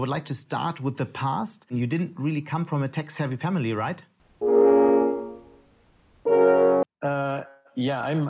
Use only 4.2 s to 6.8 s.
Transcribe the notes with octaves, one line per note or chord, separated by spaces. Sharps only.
A#2 A#3 C#4 G#4
F#2 C#3 F#3 C#4 A#4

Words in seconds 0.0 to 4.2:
would like to start with the past. You didn't really come from a tech-savvy family, right?